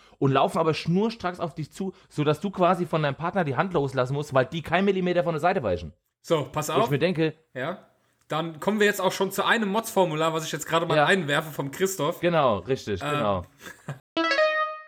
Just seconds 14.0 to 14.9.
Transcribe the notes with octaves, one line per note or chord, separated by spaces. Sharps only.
E4
E5
C#5
D#5